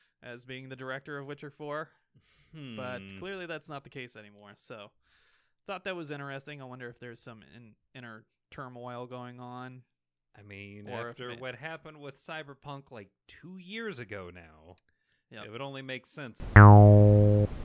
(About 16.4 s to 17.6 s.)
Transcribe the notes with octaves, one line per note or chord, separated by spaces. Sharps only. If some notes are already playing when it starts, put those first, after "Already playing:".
G#2